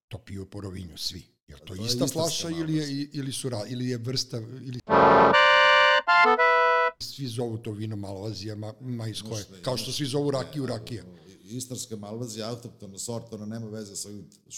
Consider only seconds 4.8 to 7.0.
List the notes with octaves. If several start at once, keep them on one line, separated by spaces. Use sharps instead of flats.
F#2 C#3 F3 G3 A3
C5 D5 A#5 D6 F#6
F5 A5 C6 F6
B3 A4
B4 E5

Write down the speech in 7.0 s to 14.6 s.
svi zovu to vino Malvazija, ma, ma iz koje, Možda kao što svi zovu rakiju rakija. Istarska malvazija, autoktona sorta, ona nema veze sa ovim,